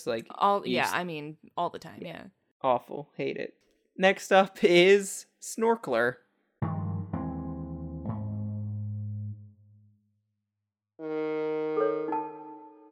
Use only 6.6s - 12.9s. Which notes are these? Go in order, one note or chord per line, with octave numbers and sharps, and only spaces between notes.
G2 D#3 F3 G#3
D#2 E3 G#3 C4
G#2
D#3
A4 C#5
D#4 A5